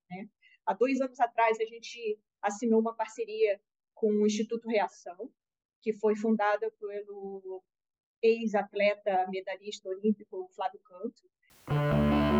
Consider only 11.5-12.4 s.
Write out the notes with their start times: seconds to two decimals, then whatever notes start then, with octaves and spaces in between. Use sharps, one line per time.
11.70 D3
11.91 D2
12.12 D4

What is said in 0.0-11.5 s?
Né? Há dois anos atrás, a gente assinou uma parceria com o Instituto Reação, que foi fundada pelo ex-atleta medalhista olímpico Flávio Canto,